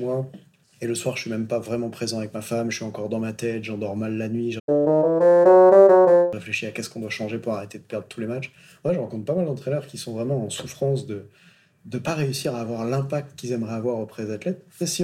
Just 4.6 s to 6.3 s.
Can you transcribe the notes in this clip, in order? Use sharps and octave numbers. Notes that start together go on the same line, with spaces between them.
D3
D#3
E3
F3
F#3
G3
F#3
F3